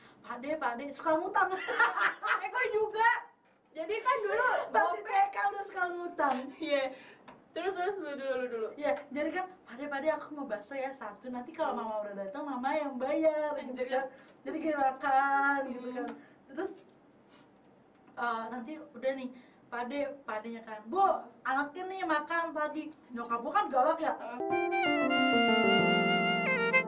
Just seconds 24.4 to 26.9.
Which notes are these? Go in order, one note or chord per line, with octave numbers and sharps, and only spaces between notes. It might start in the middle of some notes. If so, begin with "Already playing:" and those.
Already playing: E4 G4
F4 G5
G5
D4 F5
C4 E5
F5
C4
A#3
A3
G3
F3
C5
A#4
C5